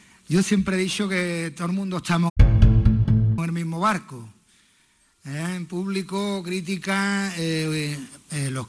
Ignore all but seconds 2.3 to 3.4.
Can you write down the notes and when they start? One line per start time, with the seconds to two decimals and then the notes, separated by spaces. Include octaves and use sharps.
2.39 A2
2.62 A2
2.85 A2
3.08 A2